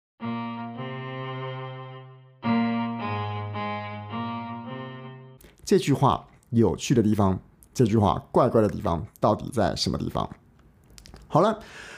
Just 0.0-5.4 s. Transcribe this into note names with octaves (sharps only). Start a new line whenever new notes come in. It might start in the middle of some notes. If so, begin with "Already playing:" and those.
A#2 A#3
C3 C4
A#2 A#3
G#2 G#3
G#2 G#3
A#2 A#3
C3 C4